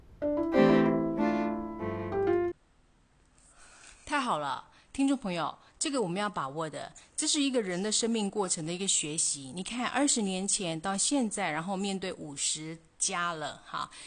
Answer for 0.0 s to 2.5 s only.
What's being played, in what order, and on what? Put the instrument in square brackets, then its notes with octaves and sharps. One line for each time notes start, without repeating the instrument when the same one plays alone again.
[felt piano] D4
E4
[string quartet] E3 A3 C4 G4 C5 [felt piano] D4
[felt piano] E4
E4
[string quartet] A3 D4 F4
G2 F3 A3
[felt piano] G4
F4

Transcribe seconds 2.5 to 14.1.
太好了，听众朋友，这个我们要把握的，这是一个人的生命过程的一个学习。你看，二十年前到现在，然后面对五十加了哈，